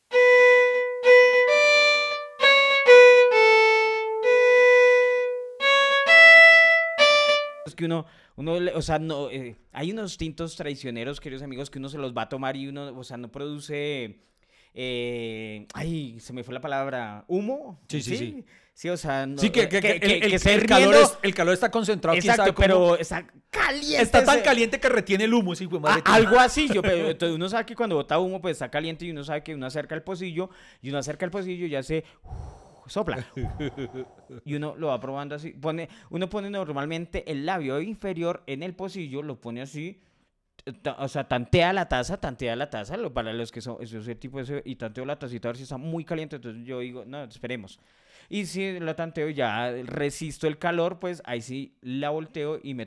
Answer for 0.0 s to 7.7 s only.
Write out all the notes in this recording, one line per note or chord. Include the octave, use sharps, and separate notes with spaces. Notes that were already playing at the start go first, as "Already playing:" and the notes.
B4
B4
D5
C#5
B4
A4
B4
C#5
E5
D5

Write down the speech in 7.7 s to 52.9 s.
es que uno, uno, o sea, no, eh, hay unos tintos traicioneros, queridos amigos, que uno se los va a tomar y uno, o sea, no produce, eh, ay, se me fue la palabra, humo. Sí, sí, sí. Sí, o sea, no, Sí, que, que- que el, el- esté el calor hirviendo- es- el calor está concentrado. Exacto, sabe cómo. pero está caliente. Está tan caliente que retiene el humo. Sí, de madre. a- algo así, yo, pero entonces uno sabe que cuando bota humo, pues está caliente y uno sabe que uno acerca el pocillo y uno acerca el pocillo y ya se sopla. Y uno lo va probando así. Pone, uno pone normalmente el labio inferior en el pocillo, lo pone así. O sea, tantea la taza, tantea la taza, lo, para los que son ese tipo ese, y tanteo la tacita a ver si está muy caliente, entonces yo digo, no, esperemos. Y si la tanteo ya resisto el calor, pues ahí sí la volteo y me